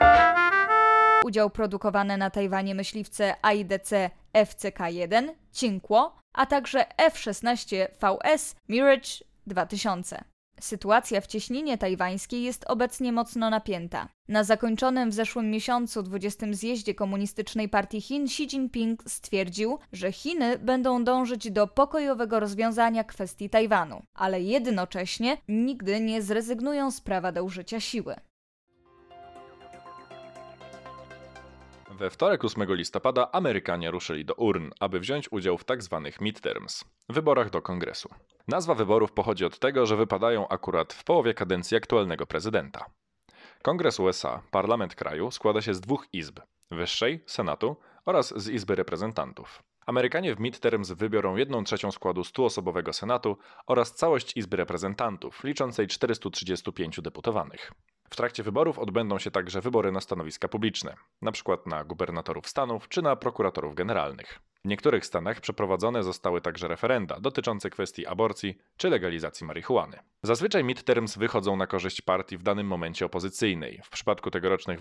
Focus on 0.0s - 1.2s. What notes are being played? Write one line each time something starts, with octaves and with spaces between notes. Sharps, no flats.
D4 F5
E4
F4
G4
A4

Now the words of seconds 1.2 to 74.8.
udział produkowane na Tajwanie myśliwce AIDC FCK-1 Cinquo, a także F-16 VS Mirage 2000. Sytuacja w cieśninie tajwańskiej jest obecnie mocno napięta. Na zakończonym w zeszłym miesiącu 20. zjeździe Komunistycznej Partii Chin Xi Jinping stwierdził, że Chiny będą dążyć do pokojowego rozwiązania kwestii Tajwanu, ale jednocześnie nigdy nie zrezygnują z prawa do użycia siły. We wtorek 8 listopada Amerykanie ruszyli do urn, aby wziąć udział w tzw. Tak midterms wyborach do kongresu. Nazwa wyborów pochodzi od tego, że wypadają akurat w połowie kadencji aktualnego prezydenta. Kongres USA, parlament kraju, składa się z dwóch izb: wyższej, Senatu oraz z Izby Reprezentantów. Amerykanie w midterms wybiorą 1 trzecią składu 100-osobowego Senatu oraz całość Izby Reprezentantów, liczącej 435 deputowanych. W trakcie wyborów odbędą się także wybory na stanowiska publiczne, np. na gubernatorów stanów czy na prokuratorów generalnych. W niektórych stanach przeprowadzone zostały także referenda dotyczące kwestii aborcji czy legalizacji marihuany. Zazwyczaj midterms wychodzą na korzyść partii w danym momencie opozycyjnej, w przypadku tegorocznych